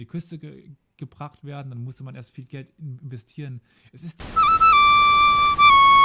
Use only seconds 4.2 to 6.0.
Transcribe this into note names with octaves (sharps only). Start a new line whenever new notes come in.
E6
D6
E6
E6
D6
D6
C#6